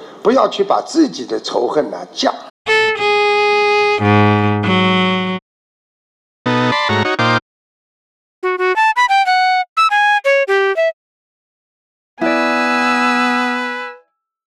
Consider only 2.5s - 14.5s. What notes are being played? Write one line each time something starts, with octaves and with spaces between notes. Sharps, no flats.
A4
G#4
G#2
F#3
B2 B3 D#4 A4
D5 A5 B5 C6
G#2 A3 F#4 C#5 A#5
D#4 F#4 C#5
A#2 D#4 F4 C5 G5 D6
F#4
F#4
A5
B5
G5
F#5
E6
G#5
C#5
G4
E5
B3 E4 B4 D5 G#5 E6